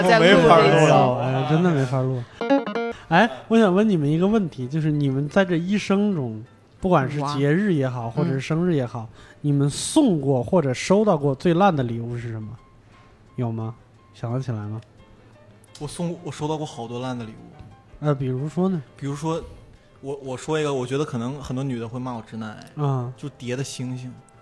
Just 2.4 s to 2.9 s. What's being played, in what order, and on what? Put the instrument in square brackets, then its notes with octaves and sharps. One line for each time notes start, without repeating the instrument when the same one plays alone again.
[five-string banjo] A#3
C#4
A#3
G#3
A#3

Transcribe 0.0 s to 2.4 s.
在录这一期哎，真的没法录。